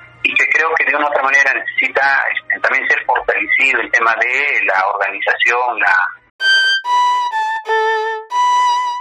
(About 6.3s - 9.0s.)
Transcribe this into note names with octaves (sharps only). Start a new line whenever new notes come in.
G6
B5
A5
A4
B5